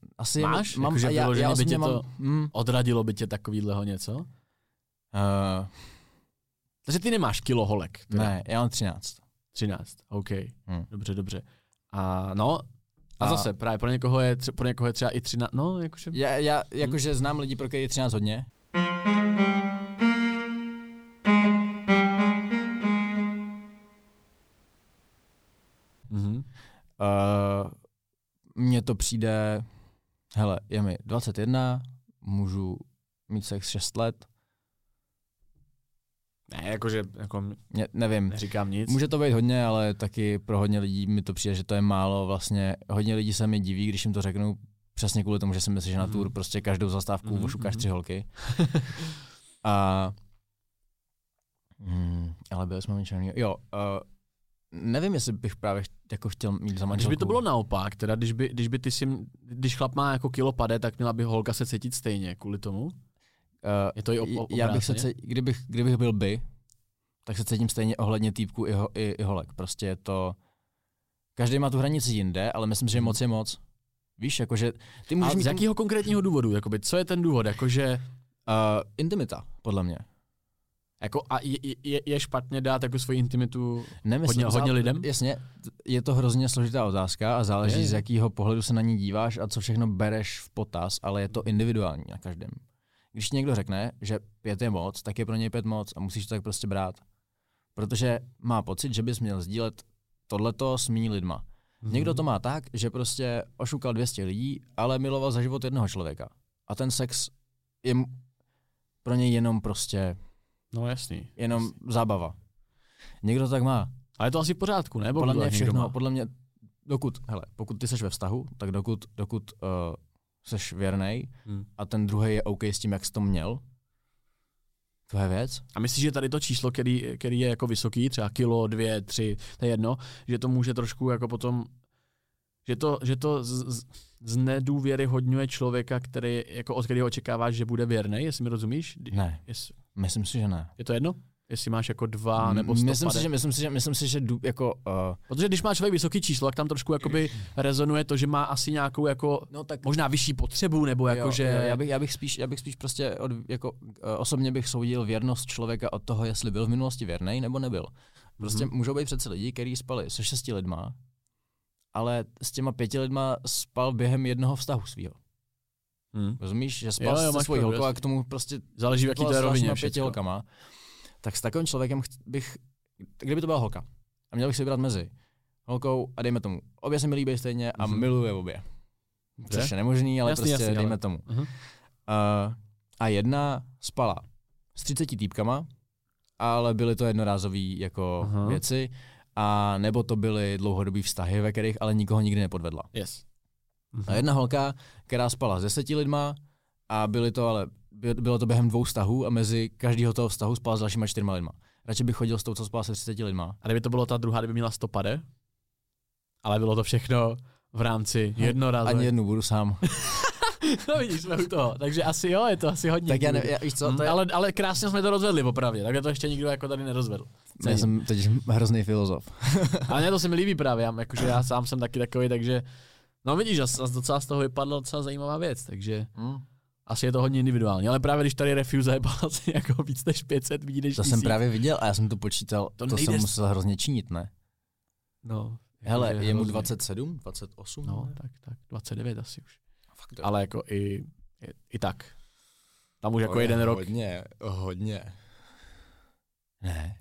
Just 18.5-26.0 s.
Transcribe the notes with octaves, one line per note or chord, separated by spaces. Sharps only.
F3
G#3
G3
A#3
G#3
G3
G#3
A#3
G#3